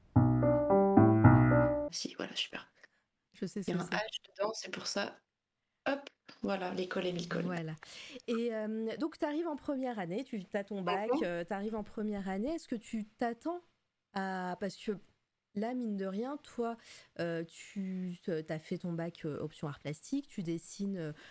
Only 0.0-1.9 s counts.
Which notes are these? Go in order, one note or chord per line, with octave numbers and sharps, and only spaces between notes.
B1
D4
G3
A2
B1
D4